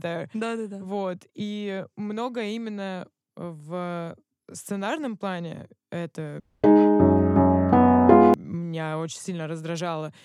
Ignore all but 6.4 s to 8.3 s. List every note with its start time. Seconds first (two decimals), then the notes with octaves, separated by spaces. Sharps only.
6.64 G#3 D#4
6.99 F#2
7.36 F#2
7.72 B3
8.09 G#3 F4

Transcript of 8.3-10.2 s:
меня очень сильно раздражало.